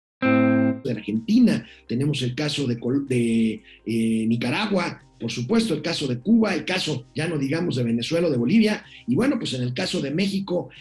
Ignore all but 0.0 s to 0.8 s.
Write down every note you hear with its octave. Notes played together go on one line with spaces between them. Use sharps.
A2 C4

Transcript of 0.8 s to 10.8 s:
de Argentina, tenemos el caso de, de eh, Nicaragua, por supuesto, el caso de Cuba, el caso, ya no digamos, de Venezuela o de Bolivia, y bueno, pues en el caso de México,